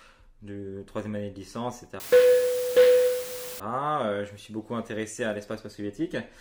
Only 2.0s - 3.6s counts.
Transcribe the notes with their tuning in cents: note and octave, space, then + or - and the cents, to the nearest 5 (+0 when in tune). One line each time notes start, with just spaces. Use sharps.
B4 +15
B4 +20